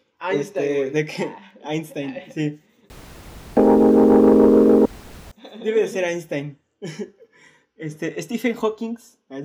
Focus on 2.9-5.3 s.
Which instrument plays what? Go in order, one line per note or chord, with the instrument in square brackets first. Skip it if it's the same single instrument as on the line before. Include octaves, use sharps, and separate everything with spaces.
[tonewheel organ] A3 C4 D#4 G4 G#4 A#4